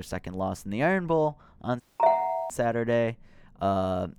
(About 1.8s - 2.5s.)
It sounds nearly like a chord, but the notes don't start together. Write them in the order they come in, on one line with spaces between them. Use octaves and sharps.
A#5 E5 F#5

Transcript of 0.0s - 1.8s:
second loss in the Iron Bowl on